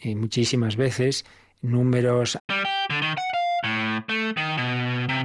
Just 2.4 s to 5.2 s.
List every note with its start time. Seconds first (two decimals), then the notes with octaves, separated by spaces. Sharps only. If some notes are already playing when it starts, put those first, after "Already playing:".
2.50 G3
2.65 G4
2.90 D3
3.02 D#3
3.17 F#5
3.34 F5
3.64 A2
4.09 A3
4.37 D#3
4.57 B2
5.09 C3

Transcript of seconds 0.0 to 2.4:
eh, muchísimas veces números